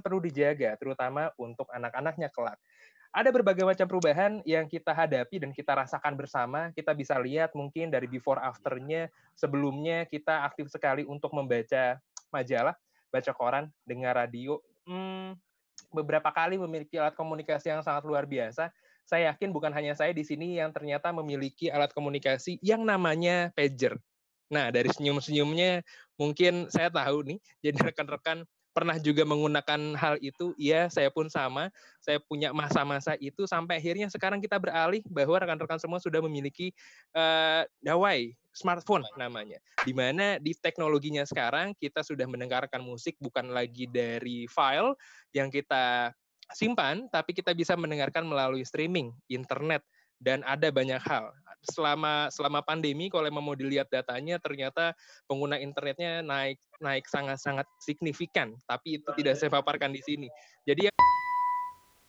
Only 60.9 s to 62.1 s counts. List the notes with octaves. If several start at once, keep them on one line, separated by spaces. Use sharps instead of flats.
B5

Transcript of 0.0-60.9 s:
perlu dijaga, terutama untuk anak-anaknya kelak. Ada berbagai macam perubahan yang kita hadapi dan kita rasakan bersama. Kita bisa lihat mungkin dari before after-nya. Sebelumnya kita aktif sekali untuk membaca majalah, baca koran, dengar radio. Hmm, beberapa kali memiliki alat komunikasi yang sangat luar biasa. Saya yakin bukan hanya saya di sini yang ternyata memiliki alat komunikasi yang namanya pager. Nah, dari senyum-senyumnya mungkin saya tahu nih, jadi rekan-rekan pernah juga menggunakan hal itu, iya saya pun sama, saya punya masa-masa itu sampai akhirnya sekarang kita beralih bahwa rekan-rekan semua sudah memiliki uh, dawai smartphone namanya. Di mana di teknologinya sekarang kita sudah mendengarkan musik bukan lagi dari file yang kita simpan, tapi kita bisa mendengarkan melalui streaming, internet, dan ada banyak hal. Selama selama pandemi kalau mau dilihat datanya ternyata pengguna internetnya naik naik sangat-sangat signifikan, tapi itu tidak saya paparkan di sini. Jadi